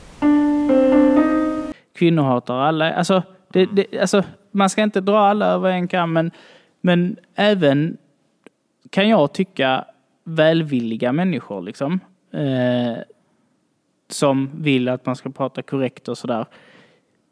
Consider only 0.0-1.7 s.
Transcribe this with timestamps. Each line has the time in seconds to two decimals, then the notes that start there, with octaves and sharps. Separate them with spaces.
0.22 D4
0.69 C4
0.92 D4
1.16 D#4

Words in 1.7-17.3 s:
kvinnohatare, alla är, alltså, Mm. det, alltså man ska inte dra alla över en kam, men, men även kan jag tycka välvilliga människor liksom. Eh, som vill att man ska prata korrekt och sådär.